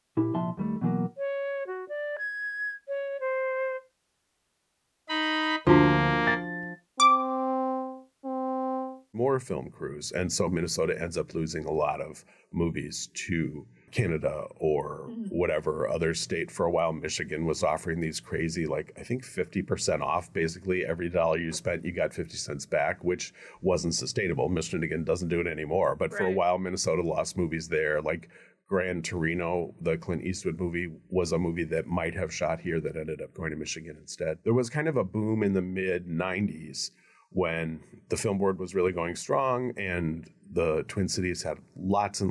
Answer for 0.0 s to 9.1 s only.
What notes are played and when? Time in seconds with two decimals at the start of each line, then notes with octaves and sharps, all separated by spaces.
0.17 A#2 E4 G4
0.35 C2 A#2 F3 E5 A5 C6
0.57 D#2 G3 A3
0.81 B2 E3 F#3 A#3
1.18 C#5
1.67 F#4
1.89 D5
2.18 G#6
2.88 C#5
3.20 C5
5.09 D#4 B5
5.67 D2 F3 A#3 D4 F#4
6.27 A6
7.00 C4 D6
8.25 C4